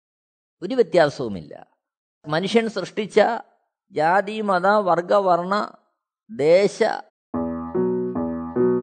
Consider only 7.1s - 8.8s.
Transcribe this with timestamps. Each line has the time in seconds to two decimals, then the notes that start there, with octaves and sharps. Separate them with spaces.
7.34 E2
7.74 B2 F#3
8.15 E2
8.56 B2 F#3